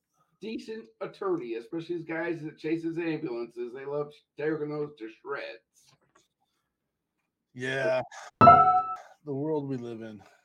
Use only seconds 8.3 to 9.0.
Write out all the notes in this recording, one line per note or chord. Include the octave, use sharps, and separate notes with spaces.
E6
F5
F#5